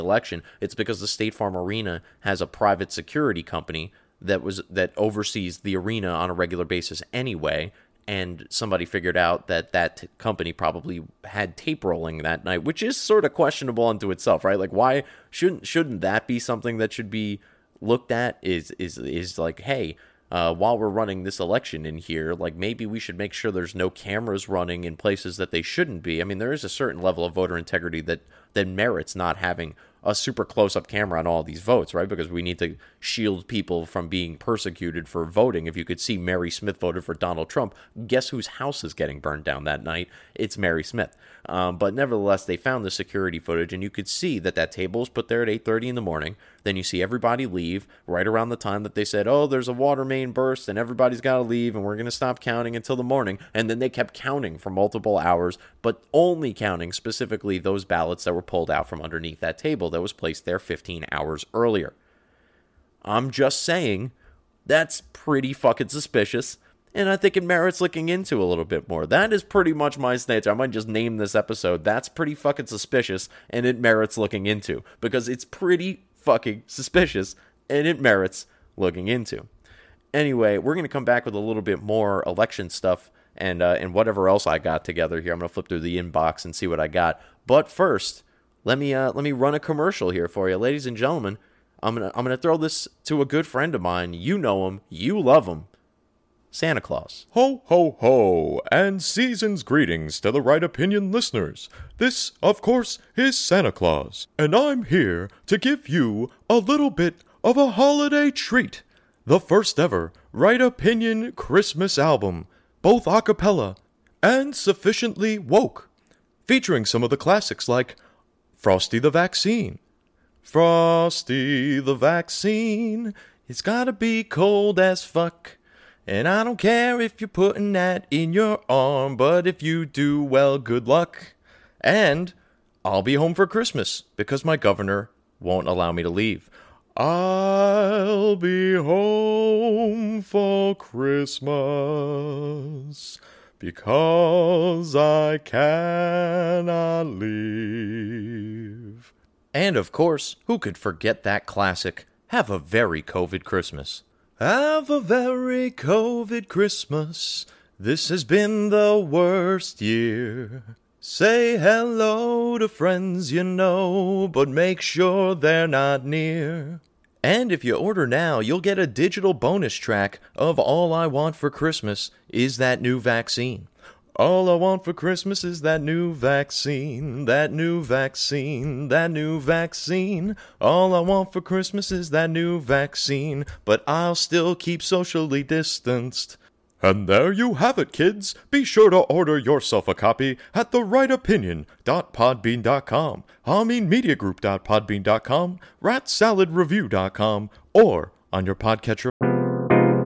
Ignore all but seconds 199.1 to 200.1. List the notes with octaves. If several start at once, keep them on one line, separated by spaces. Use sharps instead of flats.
C3 F3 G#3 B3
C3 F3 G#3 B3 D#4 F4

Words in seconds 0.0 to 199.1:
election. It's because the State Farm Arena has a private security company that was that oversees the arena on a regular basis anyway. And somebody figured out that that company probably had tape rolling that night, which is sort of questionable unto itself, right? Like, why shouldn't shouldn't that be something that should be looked at? Is is is like, hey, uh, while we're running this election in here, like maybe we should make sure there's no cameras running in places that they shouldn't be. I mean, there is a certain level of voter integrity that that merits not having a super close up camera on all these votes, right? Because we need to shield people from being persecuted for voting. If you could see Mary Smith voted for Donald Trump, guess whose house is getting burned down that night? It's Mary Smith. Um, but nevertheless, they found the security footage, and you could see that that table was put there at 8:30 in the morning. Then you see everybody leave right around the time that they said, "Oh, there's a water main burst, and everybody's got to leave, and we're going to stop counting until the morning." And then they kept counting for multiple hours, but only counting specifically those ballots that were pulled out from underneath that table that was placed there 15 hours earlier. I'm just saying, that's pretty fucking suspicious and I think it merits looking into a little bit more. That is pretty much my stance. I might just name this episode. That's pretty fucking suspicious, and it merits looking into because it's pretty fucking suspicious, and it merits looking into. Anyway, we're gonna come back with a little bit more election stuff and uh, and whatever else I got together here. I'm gonna flip through the inbox and see what I got. But first, let me uh, let me run a commercial here for you, ladies and gentlemen. I'm gonna I'm gonna throw this to a good friend of mine. You know him, you love him. Santa Claus. Ho, ho, ho, and season's greetings to the Right Opinion listeners. This, of course, is Santa Claus, and I'm here to give you a little bit of a holiday treat. The first ever Right Opinion Christmas album, both a cappella and sufficiently woke, featuring some of the classics like Frosty the Vaccine. Frosty the Vaccine, it's gotta be cold as fuck. And I don't care if you're putting that in your arm, but if you do, well, good luck. And I'll be home for Christmas because my governor won't allow me to leave. I'll be home for Christmas because I cannot leave. And of course, who could forget that classic? Have a very COVID Christmas. Have a very COVID Christmas. This has been the worst year. Say hello to friends you know, but make sure they're not near. And if you order now, you'll get a digital bonus track of All I Want for Christmas is that new vaccine. All I want for Christmas is that new vaccine, that new vaccine, that new vaccine. All I want for Christmas is that new vaccine, but I'll still keep socially distanced. And there you have it, kids. Be sure to order yourself a copy at therightopinion.podbean.com, HaminMediaGroup.podbean.com, RatSaladReview.com, or on your podcatcher